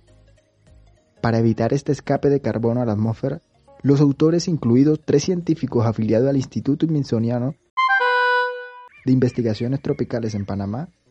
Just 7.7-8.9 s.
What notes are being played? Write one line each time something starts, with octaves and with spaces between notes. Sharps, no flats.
C6
G5
B4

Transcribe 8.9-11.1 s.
de Investigaciones Tropicales en Panamá